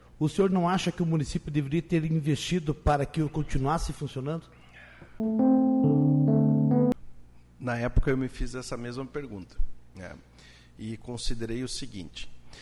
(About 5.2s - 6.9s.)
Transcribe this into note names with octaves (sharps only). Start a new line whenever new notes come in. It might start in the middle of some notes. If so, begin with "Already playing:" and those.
Already playing: A3
C4
D3
A3
B3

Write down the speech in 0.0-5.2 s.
o senhor não acha que o município deveria ter investido para que continuasse funcionando?